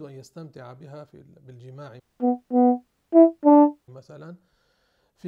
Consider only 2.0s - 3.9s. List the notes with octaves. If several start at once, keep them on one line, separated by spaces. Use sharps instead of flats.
B3
B3
E4
D4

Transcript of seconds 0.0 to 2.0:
أن يستمتع بها في بالجماع